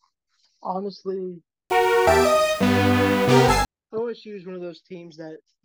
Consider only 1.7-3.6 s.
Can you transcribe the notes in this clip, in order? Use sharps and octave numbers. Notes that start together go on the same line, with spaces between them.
F#4 A#4
E2 G4 E5 A5 D7
D#5 D#6
G2 B3
C3 B3 G4 A#4
G1 G#5 A5 E6 C7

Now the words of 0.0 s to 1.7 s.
Honestly,